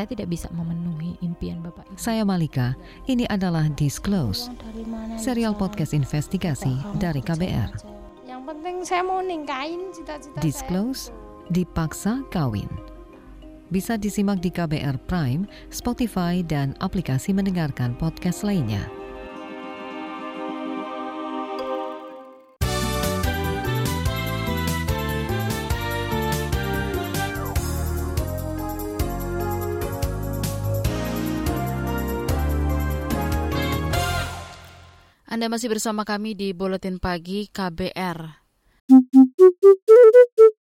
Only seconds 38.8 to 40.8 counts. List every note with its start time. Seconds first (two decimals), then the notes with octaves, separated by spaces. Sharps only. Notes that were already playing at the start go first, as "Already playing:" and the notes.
38.90 C4
39.14 C4
39.39 F#4
39.63 G4
39.89 A4
39.96 B4
40.04 A4
40.13 B4
40.38 A4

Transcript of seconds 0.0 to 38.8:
tidak bisa memenuhi impian bapak ibu. Saya Malika, ini adalah Disclose, serial podcast investigasi dari KBR. Yang penting saya mau ningkain cita-cita Disclose, dipaksa kawin. bisa disimak di KBR Prime, Spotify, dan aplikasi mendengarkan podcast lainnya. Anda masih bersama kami di Buletin Pagi KBR.